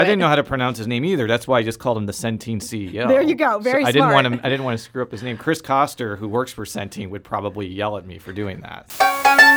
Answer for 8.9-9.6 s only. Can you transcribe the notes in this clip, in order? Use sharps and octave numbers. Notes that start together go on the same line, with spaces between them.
C#4 G5
C#4 G#5
A5